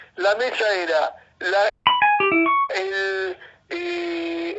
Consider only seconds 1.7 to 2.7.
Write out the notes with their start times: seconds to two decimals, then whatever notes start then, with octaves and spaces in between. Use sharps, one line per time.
1.87 B5
2.02 G#5
2.20 G4
2.32 E4
2.46 C#6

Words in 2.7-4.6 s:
el, eh,